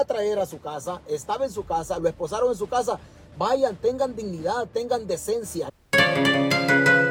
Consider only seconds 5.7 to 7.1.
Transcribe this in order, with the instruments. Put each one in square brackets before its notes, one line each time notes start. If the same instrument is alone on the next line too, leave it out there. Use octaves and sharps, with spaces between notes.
[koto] C#5
F3 D5
C#3
D5
C#3
F3 F5
C#3 B4
F3 B4